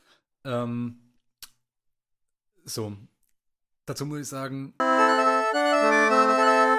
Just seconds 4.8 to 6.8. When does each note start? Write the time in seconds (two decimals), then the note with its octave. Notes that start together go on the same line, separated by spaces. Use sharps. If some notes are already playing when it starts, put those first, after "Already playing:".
Already playing: C4 E4
4.98 A4 E6
5.08 F#6
5.18 E5 E6
5.26 A4
5.53 D4 F#5 F#6
5.65 F#6
5.72 E5 E6
5.82 A3
5.91 D5 D6
6.10 C4 E5 E6
6.28 E5 E6
6.38 A4 F#6
6.47 E5 E6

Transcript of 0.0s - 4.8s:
Ähm, so, dazu muss ich sagen,